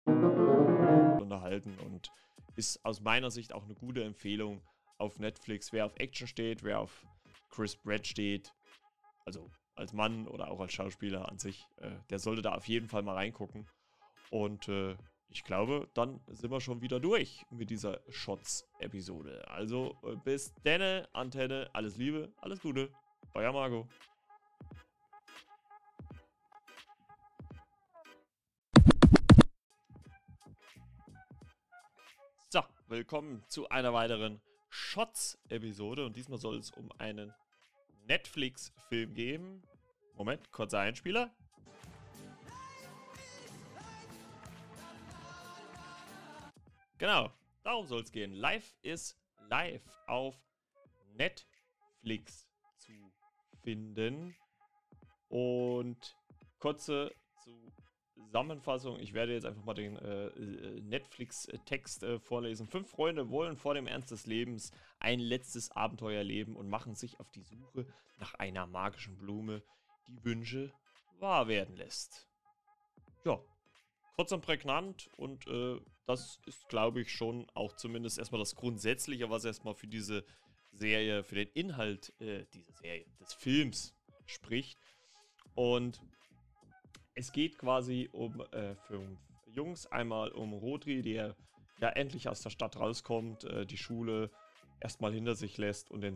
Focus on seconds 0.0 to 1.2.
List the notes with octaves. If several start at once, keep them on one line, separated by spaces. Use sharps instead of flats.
B2 D#3
F3 C#4
F3 A3
C#3
B2 D3
E3 F3
F3
C#3
D#3
C#3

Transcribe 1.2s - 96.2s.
unterhalten und ist aus meiner Sicht auch eine gute Empfehlung auf Netflix. Wer auf Action steht, wer auf Chris Brett steht, also als Mann oder auch als Schauspieler an sich, äh, der sollte da auf jeden Fall mal reingucken. Und äh, ich glaube, dann sind wir schon wieder durch mit dieser Shots-Episode. Also äh, bis denne, Antenne, alles Liebe, alles Gute. Euer Marco. So, willkommen zu einer weiteren Shots-Episode. Und diesmal soll es um einen Netflix-Film geben. Moment, kurzer Einspieler. Genau, darum soll es gehen. Live ist live auf Netflix zu finden. Und kurze Zusammenfassung. Ich werde jetzt einfach mal den äh, äh Netflix-Text äh, vorlesen. Fünf Freunde wollen vor dem Ernst des Lebens ein letztes Abenteuer leben und machen sich auf die Suche nach einer magischen Blume, die Wünsche wahr werden lässt. Ja, kurz und prägnant und äh, das ist, glaube ich, schon auch zumindest erstmal das Grundsätzliche, was erstmal für diese Serie, für den Inhalt äh, dieser Serie, des Films spricht. Und es geht quasi um äh, fünf Jungs. Einmal um Rodri, der ja endlich aus der Stadt rauskommt, äh, die Schule erstmal hinter sich lässt und den